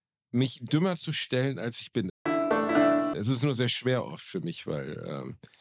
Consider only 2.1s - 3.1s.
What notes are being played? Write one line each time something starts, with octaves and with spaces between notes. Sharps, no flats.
D3 E4
A3 D4
E4
D3 D4